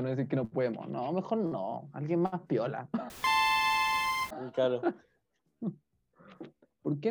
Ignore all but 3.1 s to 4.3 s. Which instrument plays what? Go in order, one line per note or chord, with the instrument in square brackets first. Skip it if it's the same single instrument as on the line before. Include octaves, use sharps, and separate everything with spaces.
[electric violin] A5 [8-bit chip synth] C6